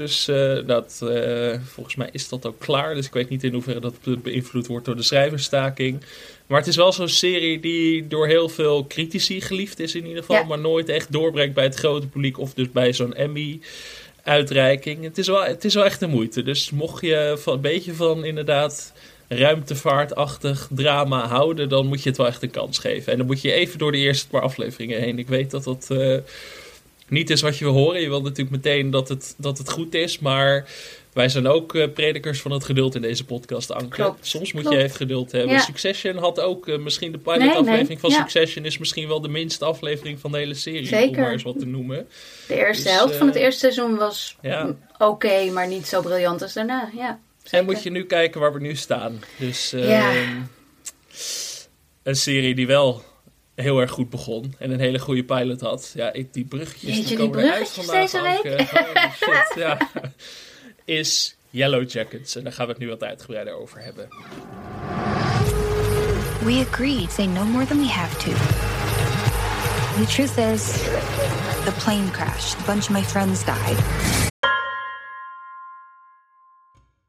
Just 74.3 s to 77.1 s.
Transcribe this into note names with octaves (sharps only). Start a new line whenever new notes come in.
C6 F6 G#6 A#6 G7